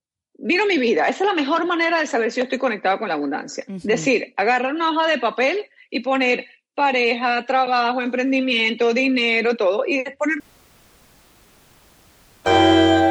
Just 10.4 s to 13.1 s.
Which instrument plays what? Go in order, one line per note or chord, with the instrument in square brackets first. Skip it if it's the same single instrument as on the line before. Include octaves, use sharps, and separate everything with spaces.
[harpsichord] F#2 [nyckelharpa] E4 [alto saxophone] G5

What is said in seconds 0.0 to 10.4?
miro mi vida. Esa es la mejor manera de saber si yo estoy conectado con la abundancia. Decir, agarrar una hoja de papel y poner pareja, trabajo, emprendimiento, dinero, todo, y poner